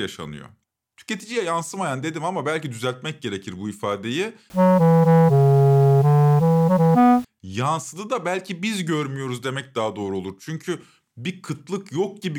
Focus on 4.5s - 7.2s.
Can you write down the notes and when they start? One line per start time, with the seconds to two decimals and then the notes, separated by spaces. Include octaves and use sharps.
4.56 F#3
4.79 E3
5.05 E3
5.30 C#3
6.03 D3
6.40 E3
6.69 F#3
6.78 E3
6.96 B3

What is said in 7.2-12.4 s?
Yansıdı da belki biz görmüyoruz demek daha doğru olur. Çünkü bir kıtlık yok gibi